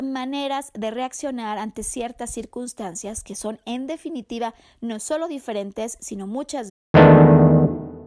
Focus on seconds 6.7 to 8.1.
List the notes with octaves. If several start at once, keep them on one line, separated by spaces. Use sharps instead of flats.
E2 D#3 G#3 A3 B3 D4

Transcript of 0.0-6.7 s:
maneras de reaccionar ante ciertas circunstancias que son, en definitiva, no solo diferentes, sino muchas